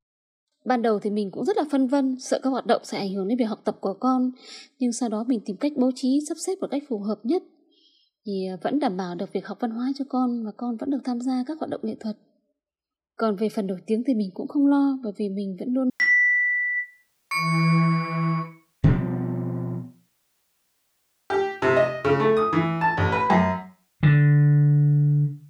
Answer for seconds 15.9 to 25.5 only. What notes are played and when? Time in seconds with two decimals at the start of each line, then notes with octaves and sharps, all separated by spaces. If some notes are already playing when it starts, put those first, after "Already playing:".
16.00 B6
17.31 E3 C#6 C#7
18.84 B2 F3 G3 C4
21.30 G4
21.62 C3
21.77 D#5
22.05 C#3
22.20 A3
22.37 D#6
22.53 E3
22.81 A5
22.97 A1
23.12 B4
23.30 F#2
24.03 D3